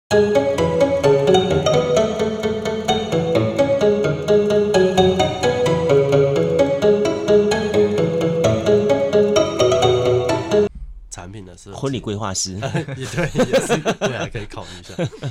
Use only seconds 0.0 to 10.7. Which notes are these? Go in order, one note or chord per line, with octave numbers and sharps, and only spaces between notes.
G#3 G#5
C#4
E3 B5
C#4
C#3 A5
F#3
F#5
D#2
D#5
B3
A3 E5
A3
A3
A3
A3 F#5
E3
A2
C#4
G#3
D#3
G#3
G#3
F#3 G#5
F#3 F#5
D#4 F#5
B3 G#5
E3 B5
C#3
C#3
E3
C#4
G#3
E4
G#3
A3 G#5
G#2
E3
E3
A2 E5
G#3
C#4
G#3
E4 D#5
B2 D#5
E5
B2 F#5
B2
E4 A5
G#3